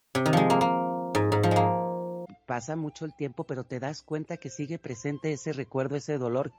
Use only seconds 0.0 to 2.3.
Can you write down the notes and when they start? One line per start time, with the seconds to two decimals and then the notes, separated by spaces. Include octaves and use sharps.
0.15 C3
0.26 D#3
0.33 F3 G#3
0.50 A#3
0.61 A#3
1.15 G#2
1.32 G#2
1.43 F3
1.51 G#3 A#3